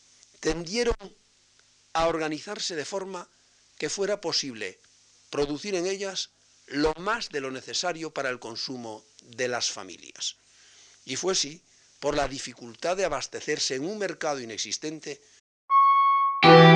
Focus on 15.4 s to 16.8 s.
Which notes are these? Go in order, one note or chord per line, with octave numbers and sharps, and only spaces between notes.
C#6
E3 F#4 G4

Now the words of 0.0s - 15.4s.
tendieron a organizarse de forma que fuera posible producir en ellas lo más de lo necesario para el consumo de las familias. Y fue así por la dificultad de abastecerse en un mercado inexistente